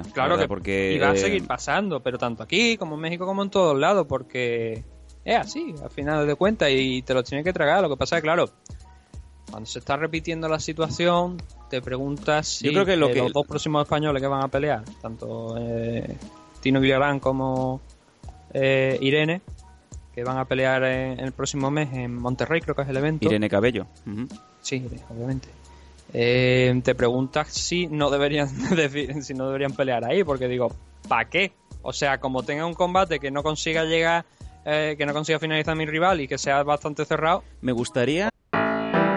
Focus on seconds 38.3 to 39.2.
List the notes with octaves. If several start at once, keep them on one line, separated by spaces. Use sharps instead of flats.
A1
E3 G3